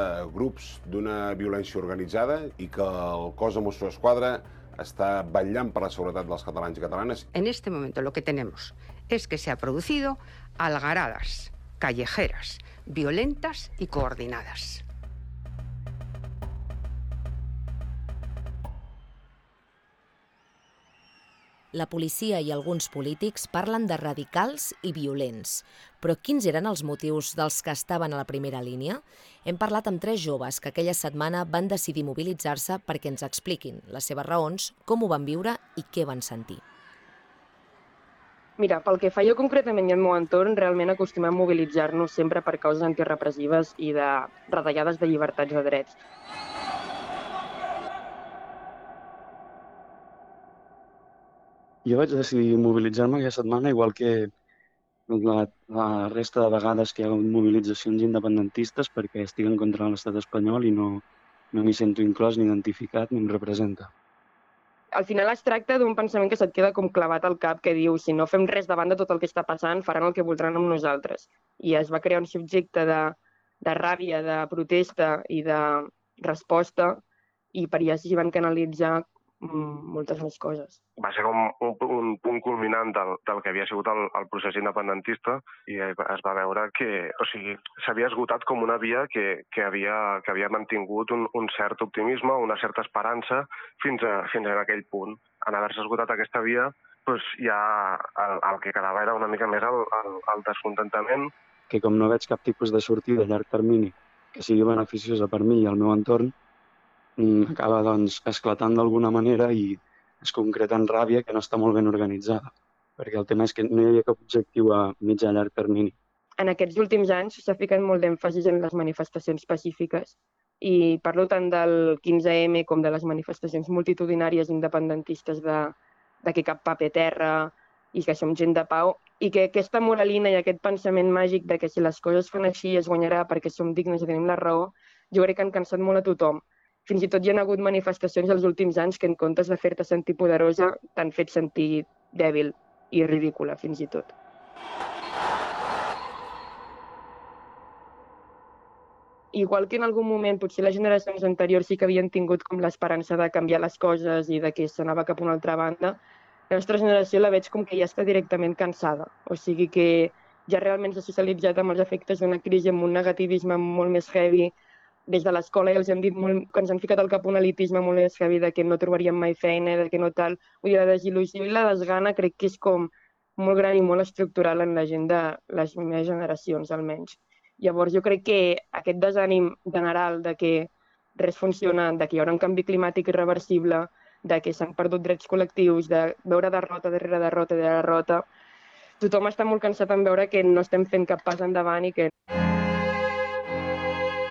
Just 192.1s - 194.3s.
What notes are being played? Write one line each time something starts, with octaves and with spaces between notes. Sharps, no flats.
F2 D3 F3 G#3 D4 G#4 C5
F2 C3 D#3 G#4 C5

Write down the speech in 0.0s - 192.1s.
grups d'una violència organitzada i que el cos de Mossos d'Esquadra està vetllant per la seguretat dels catalans i catalanes. En este momento lo que tenemos es que se ha producido algaradas callejeras, violentas y coordinadas. La policia i alguns polítics parlen de radicals i violents. Però quins eren els motius dels que estaven a la primera línia? Hem parlat amb tres joves que aquella setmana van decidir mobilitzar-se perquè ens expliquin les seves raons, com ho van viure i què van sentir. Mira, pel que fa jo concretament i el meu entorn, realment acostumem a mobilitzar-nos sempre per causes antirepressives i de retallades de llibertats de drets. Jo vaig decidir mobilitzar-me aquesta setmana, igual que la, la resta de vegades que hi ha hagut mobilitzacions independentistes perquè estic en contra de l'estat espanyol i no, no m'hi sento inclòs ni identificat ni em representa. Al final es tracta d'un pensament que se't queda com clavat al cap que diu si no fem res davant de tot el que està passant, faran el que voldran amb nosaltres. I es va crear un subjecte de, de ràbia, de protesta i de resposta i per allà s'hi van canalitzar moltes més coses. Va ser com un, un punt culminant del, del que havia sigut el, el procés independentista i es va veure que, o sigui, s'havia esgotat com una via que, que, havia, que havia mantingut un, un cert optimisme, una certa esperança fins, a, fins a aquell punt. En haver-se esgotat aquesta via, doncs ja el, el que quedava era una mica més el, el, el descontentament. Que com no veig cap tipus de sortida a llarg termini que sigui beneficiosa per mi i el meu entorn, mm, acaba doncs, esclatant d'alguna manera i es concreta en ràbia que no està molt ben organitzada, perquè el tema és que no hi havia cap objectiu a mitjà a llarg termini. En aquests últims anys s'ha ficat molt d'èmfasis en les manifestacions pacífiques i parlo tant del 15M com de les manifestacions multitudinàries independentistes de, de que cap paper terra, i que som gent de pau i que aquesta moralina i aquest pensament màgic de que si les coses fan així es guanyarà perquè som dignes i tenim la raó, jo crec que han cansat molt a tothom. Fins i tot hi ha hagut manifestacions els últims anys que en comptes de fer-te sentir poderosa t'han fet sentir dèbil i ridícula, fins i tot. igual que en algun moment potser les generacions anteriors sí que havien tingut com l'esperança de canviar les coses i de que s'anava cap a una altra banda, la nostra generació la veig com que ja està directament cansada. O sigui que ja realment s'ha socialitzat amb els efectes d'una crisi amb un negativisme molt més heavy. Des de l'escola ja els hem dit molt, que ens han ficat al cap un elitisme molt més de que no trobaríem mai feina, de que no tal. Vull dir, la desil·lusió i la desgana crec que és com molt gran i molt estructural en la gent de les meves generacions, almenys. Llavors jo crec que aquest desànim general de que res funciona, de que hi haurà un canvi climàtic irreversible, de que s'han perdut drets col·lectius, de veure derrota darrere derrota darrere derrota, tothom està molt cansat en veure que no estem fent cap pas endavant i que